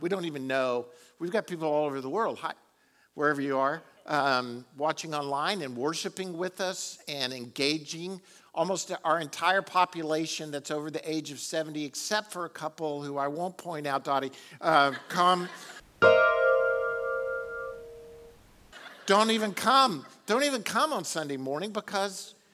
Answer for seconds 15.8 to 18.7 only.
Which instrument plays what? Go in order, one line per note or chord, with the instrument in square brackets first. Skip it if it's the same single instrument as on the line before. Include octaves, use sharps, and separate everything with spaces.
[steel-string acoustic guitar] A#4 D#5 E5 [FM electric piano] C5 D6 F6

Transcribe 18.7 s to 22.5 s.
don't even come. Don't even come on Sunday morning because